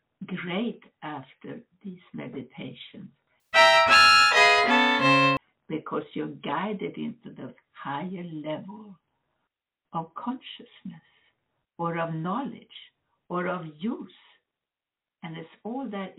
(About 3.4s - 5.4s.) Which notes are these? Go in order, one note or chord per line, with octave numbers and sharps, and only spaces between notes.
E5 G5 A#5 E6
G#5 E6 F6 A6
G#4 B4 D#5 F5
B3 C#4 A4
C#3 C5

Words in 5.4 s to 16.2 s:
because you're guided into the higher level of consciousness or of knowledge or of use. And it's all that